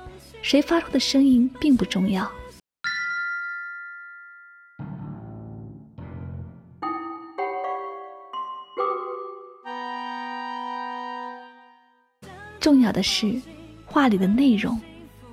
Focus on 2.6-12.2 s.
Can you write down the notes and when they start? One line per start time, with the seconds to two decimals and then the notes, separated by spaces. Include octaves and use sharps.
2.84 F6 A6 B6
4.79 C2 D3 F#3 A3
4.98 A1 D2
5.98 F1 D#2 A#2
6.82 D#4 E4 G5 D#6
7.38 G4 C#5 F#5 G5 B5
7.64 D5 F5 B5 C#6
8.33 C6
8.77 F#4 G4 B4 G5 D6 D#6
9.65 B3 G5 A#5